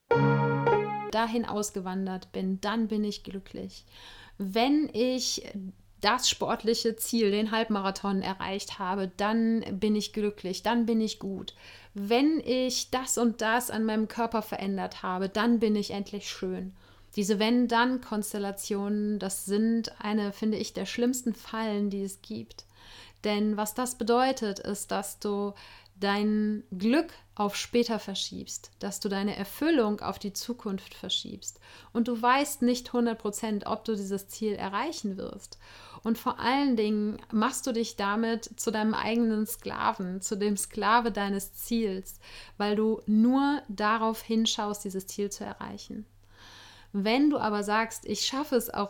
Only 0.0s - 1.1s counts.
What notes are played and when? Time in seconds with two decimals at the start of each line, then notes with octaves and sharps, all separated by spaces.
0.11 C#3 G#3 C#4 A#4
0.67 A#4
0.72 G#4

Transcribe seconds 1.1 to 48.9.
dahin ausgewandert bin, dann bin ich glücklich. Wenn ich das sportliche Ziel, den Halbmarathon erreicht habe, dann bin ich glücklich, dann bin ich gut. Wenn ich das und das an meinem Körper verändert habe, dann bin ich endlich schön. Diese Wenn-Dann-Konstellationen, das sind eine, finde ich, der schlimmsten Fallen, die es gibt. Denn was das bedeutet, ist, dass du dein Glück auf später verschiebst, dass du deine Erfüllung auf die Zukunft verschiebst und du weißt nicht 100%, ob du dieses Ziel erreichen wirst. Und vor allen Dingen machst du dich damit zu deinem eigenen Sklaven, zu dem Sklave deines Ziels, weil du nur darauf hinschaust, dieses Ziel zu erreichen. Wenn du aber sagst, ich schaffe es auch